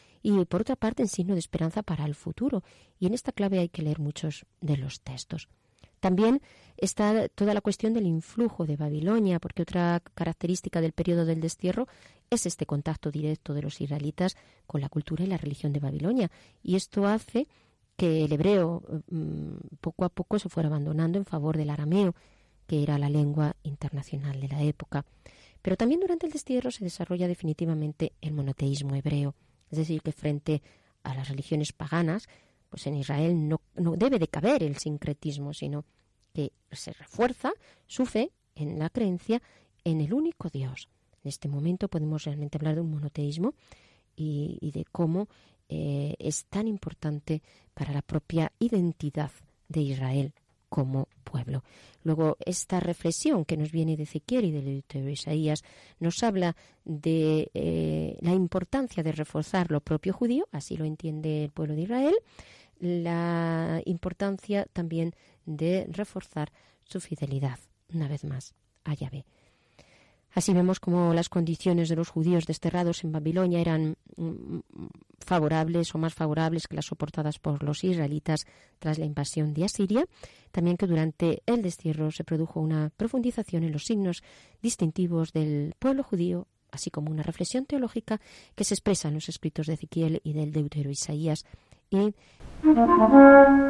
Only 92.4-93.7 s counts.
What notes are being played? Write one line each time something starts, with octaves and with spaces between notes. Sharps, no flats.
D#4
A#3
F4
A3
C#4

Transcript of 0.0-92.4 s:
y, por otra parte, en signo de esperanza para el futuro. Y en esta clave hay que leer muchos de los textos. También está toda la cuestión del influjo de Babilonia, porque otra característica del periodo del destierro es este contacto directo de los israelitas con la cultura y la religión de Babilonia. Y esto hace que el hebreo mm, poco a poco se fuera abandonando en favor del arameo, que era la lengua internacional de la época. Pero también durante el destierro se desarrolla definitivamente el monoteísmo hebreo, es decir, que frente a las religiones paganas, pues en Israel no, no debe de caber el sincretismo, sino que se refuerza su fe en la creencia en el único Dios. En este momento podemos realmente hablar de un monoteísmo y, y de cómo eh, es tan importante para la propia identidad de Israel como pueblo. Luego, esta reflexión que nos viene de Ezequiel y de Isaías nos habla de eh, la importancia de reforzar lo propio judío, así lo entiende el pueblo de Israel, la importancia también de reforzar su fidelidad, una vez más, a Yahvé. Así vemos como las condiciones de los judíos desterrados en Babilonia eran mm, favorables o más favorables que las soportadas por los israelitas tras la invasión de Asiria. También que durante el destierro se produjo una profundización en los signos distintivos del pueblo judío, así como una reflexión teológica que se expresa en los escritos de Ezequiel y del Deutero Isaías y